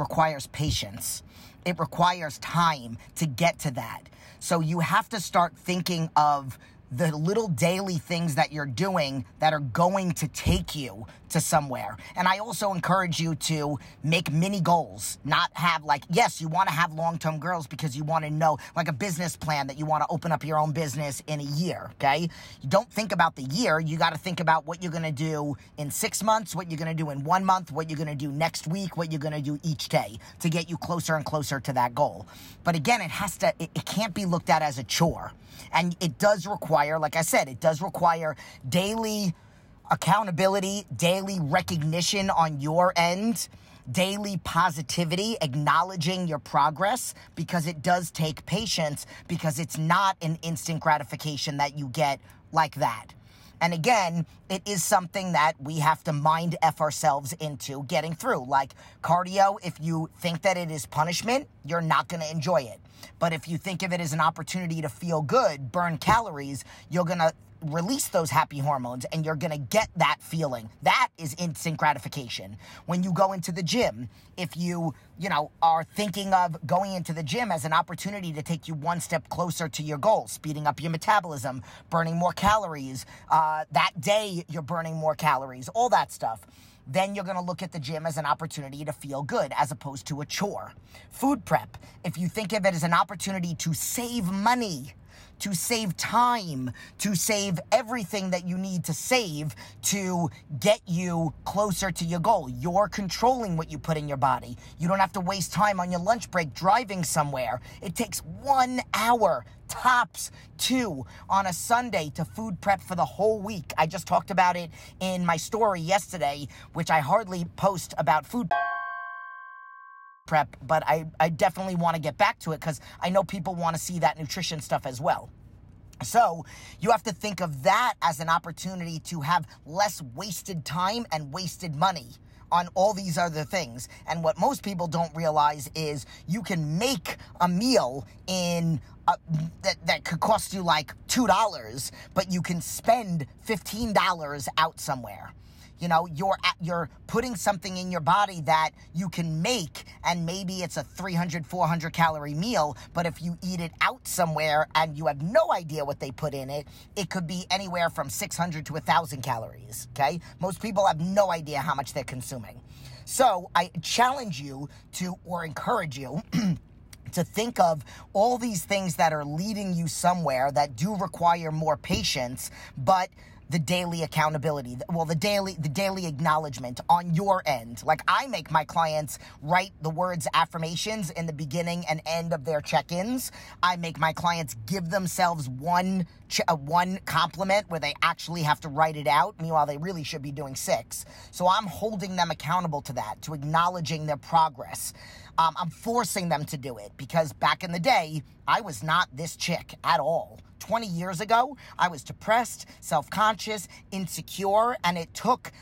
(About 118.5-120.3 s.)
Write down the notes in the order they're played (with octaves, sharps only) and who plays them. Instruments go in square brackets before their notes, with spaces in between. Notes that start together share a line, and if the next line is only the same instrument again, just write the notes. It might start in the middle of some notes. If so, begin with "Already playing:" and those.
[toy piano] F5 [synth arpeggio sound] G#5 [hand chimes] C6 C#6 G6